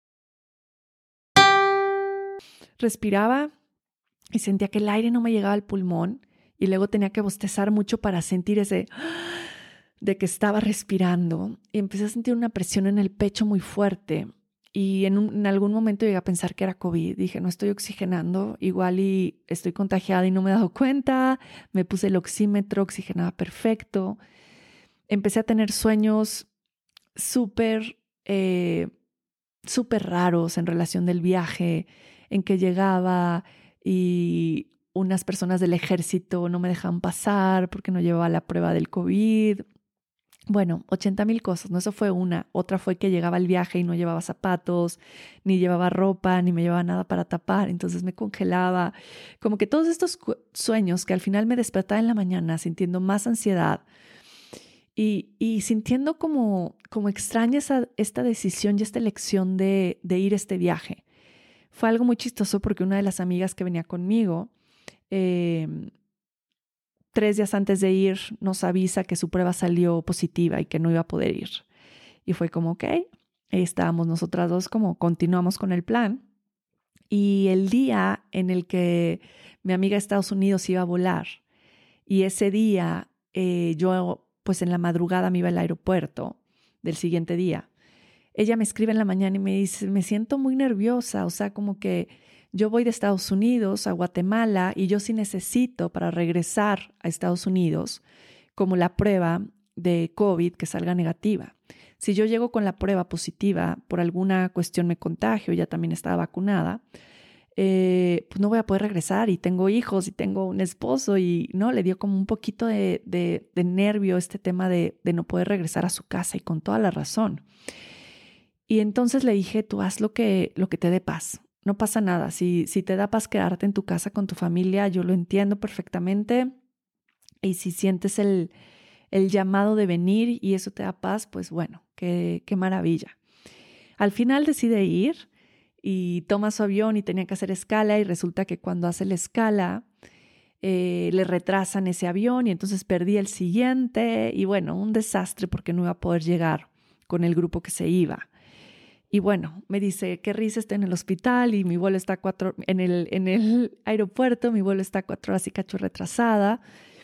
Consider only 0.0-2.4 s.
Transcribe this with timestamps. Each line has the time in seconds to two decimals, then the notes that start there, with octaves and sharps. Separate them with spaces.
1.36 G4